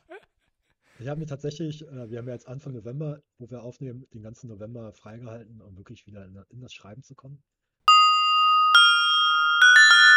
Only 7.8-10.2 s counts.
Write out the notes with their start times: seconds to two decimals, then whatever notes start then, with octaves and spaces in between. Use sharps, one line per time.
7.88 D#6
8.75 F6
9.62 F#6
9.76 A6
9.91 F6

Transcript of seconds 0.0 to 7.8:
ich habe mir tatsächlich, äh, wir haben ja jetzt Anfang November, wo wir aufnehmen, den ganzen November freigehalten, um wirklich wieder in, in, das Schreiben zu kommen.